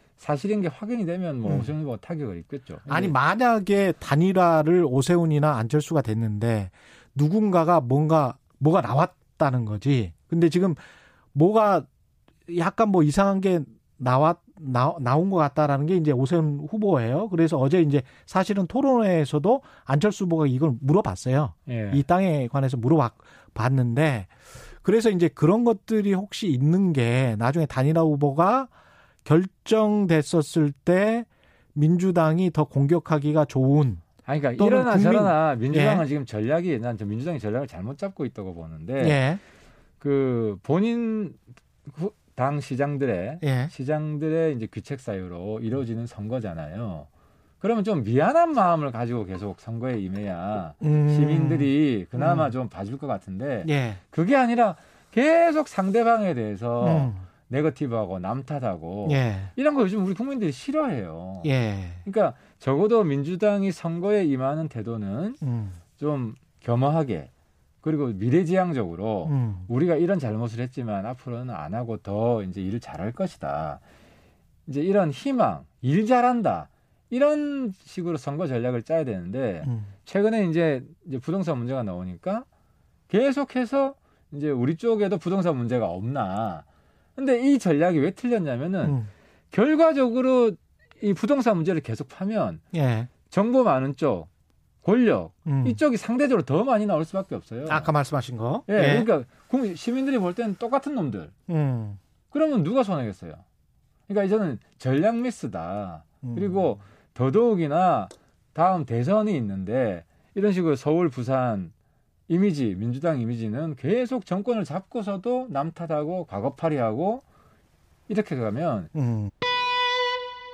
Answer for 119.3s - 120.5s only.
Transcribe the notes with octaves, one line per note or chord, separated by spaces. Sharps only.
B4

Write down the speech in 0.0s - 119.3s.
사실인 게 확인이 되면 뭐 음. 오세훈 후보가 타격을 입겠죠. 아니 만약에 단일화를 오세훈이나 안철수가 됐는데 누군가가 뭔가 뭐가 나왔다는 거지. 근데 지금 뭐가 약간 뭐 이상한 게 나왔 나, 나온 것 같다라는 게 이제 오세훈 후보예요. 그래서 어제 이제 사실은 토론회에서도 안철수 후보가 이걸 물어봤어요. 예. 이 땅에 관해서 물어봤는데 그래서 이제 그런 것들이 혹시 있는 게 나중에 단일화 후보가 결정됐었을 때 민주당이 더 공격하기가 좋은 아니 그러니까 이러나 국민- 저러나 민주당은 예. 지금 전략이 난저 민주당이 전략을 잘못 잡고 있다고 보는데 예. 그 본인 후- 당 시장들의 예. 시장들의 이제 귀책 사유로 이루어지는 선거잖아요. 그러면 좀 미안한 마음을 가지고 계속 선거에 임해야 음. 시민들이 그나마 음. 좀 봐줄 것 같은데 예. 그게 아니라 계속 상대방에 대해서 음. 네거티브하고 남탓하고 예. 이런 거 요즘 우리 국민들이 싫어해요. 예. 그러니까 적어도 민주당이 선거에 임하는 태도는 음. 좀 겸허하게 그리고 미래지향적으로 음. 우리가 이런 잘못을 했지만 앞으로는 안 하고 더 이제 일을 잘할 것이다. 이제 이런 희망, 일 잘한다. 이런 식으로 선거 전략을 짜야 되는데 음. 최근에 이제 이제 부동산 문제가 나오니까 계속해서 이제 우리 쪽에도 부동산 문제가 없나. 근데 이 전략이 왜 틀렸냐면은 음. 결과적으로 이 부동산 문제를 계속 파면 예. 정보 많은 쪽, 권력 음. 이쪽이 상대적으로 더 많이 나올 수밖에 없어요. 아까 말씀하신 거. 예, 그러니까 국민- 시민들이 볼 때는 똑같은 놈들. 음. 그러면 누가 손해겠어요? 그러니까 이제는 전략 미스다. 음. 그리고 더더욱이나 다음 대선이 있는데 이런 식으로 서울, 부산 이미지, 민주당 이미지는 계속 정권을 잡고서도 남탓하고 과거팔이하고 이렇게 가면 음.